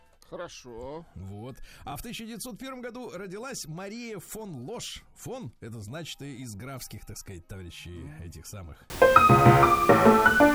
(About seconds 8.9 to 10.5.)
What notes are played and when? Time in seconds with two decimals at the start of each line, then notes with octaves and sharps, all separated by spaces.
9.02 C5
9.16 D#6
9.29 C#2
9.46 C#2
9.63 D6
9.89 A1
10.05 A3
10.26 F#6
10.40 D4